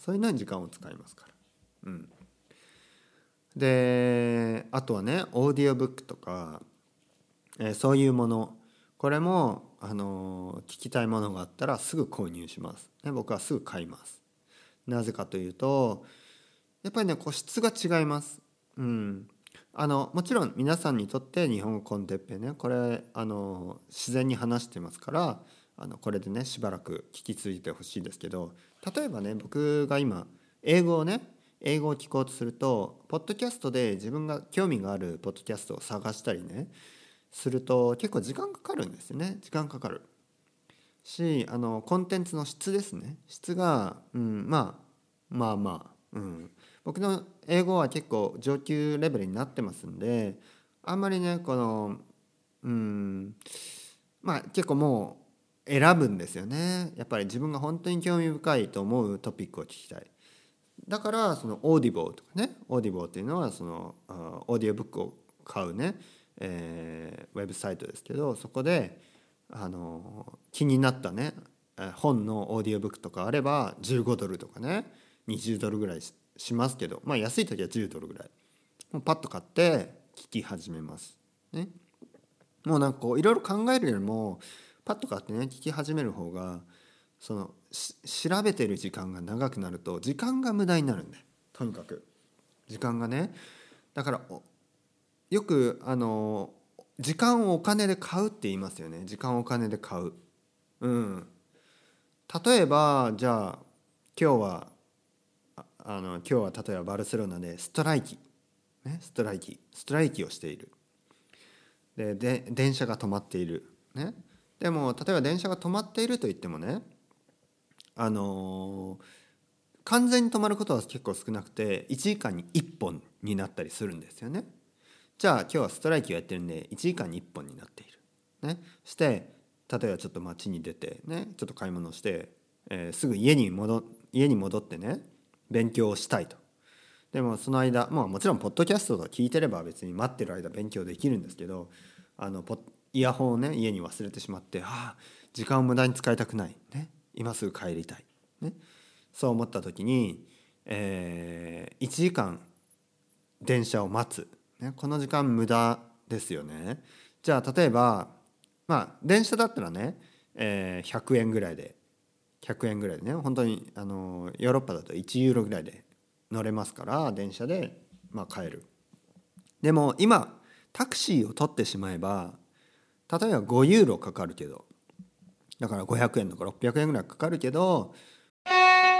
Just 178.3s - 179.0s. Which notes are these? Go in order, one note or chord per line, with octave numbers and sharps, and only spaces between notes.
F#4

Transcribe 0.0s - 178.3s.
そういうのに時間を使いますから。うん、であとはねオーディオブックとか、えー、そういうもの。これも、あの聞きたいものがあったらすぐ購入します、ね、僕はすぐ買います。なぜかというとやっぱりねこう質が違います。うん。あのもちろん皆さんにとって日本語コンテッペねこれあの自然に話してますからあのこれでねしばらく聞き続いてほしいですけど例えばね僕が今英語をね英語を聞こうとするとポッドキャストで自分が興味があるポッドキャストを探したりねすると結構時間かかるんですよね。時間かかる。しあのコンテンツの質ですね。質が、うん、まあまあまあ、うん、僕の英語は結構上級レベルになってますんであんまりねこのうんまあ結構もう選ぶんですよね。やっぱり自分が本当に興味深いと思うトピックを聞きたい。だからその Audibleとかね。Audibleっていうのはその オーディオブックを買うね、えー、ウェブサイトですけどそこであの気になったね 本のオーディオブックとかあれば15ドルとかね。20ドルぐらい しますけどまあ安い時は10ドルぐらい。もうパッと買って聞き始めます。ね、もうなんかこういろいろ考えるよりもパッと買ってね聞き始める方がその調べてる時間が長くなると時間が無駄になるんでとにかく。時間がね。だからよくあの時間をお金で買うって言いますよね。時間をお金で買う。うん。例えばじゃあ今日はあの今日は例えばバルセロナでストライキ、ね、ストライキ。ストライキをしている。でで電車が止まっている、ね、でも例えば電車が止まっていると言ってもねあのー、完全に止まることは結構少なくて1時間に1本になったりするんですよね。じゃあ今日はストライキをやってるんで1時間に1本になっている。ね、して例えばちょっと街に出てねちょっと買い物して、えー、すぐ家に戻家に戻ってね勉強したいと。でもその間、まあ、もちろんポッドキャストと聞いてれば別に待ってる間勉強できるんですけどあのポイヤホンをね家に忘れてしまってああ時間を無駄に使いたくない、ね、今すぐ帰りたい、ね、そう思った時に、えー、1時間 電車を待つ、ね、この時間無駄ですよね。じゃあ例えばまあ電車だったらね、えー、100円ぐらいで 100円ぐらいでね本当にあのヨーロッパだと1ユーロぐらいで 乗れますから電車で、まあ、帰る。でも今タクシーを取ってしまえば 例えば5ユーロかかるけど だから500円とか600円ぐらいかかるけど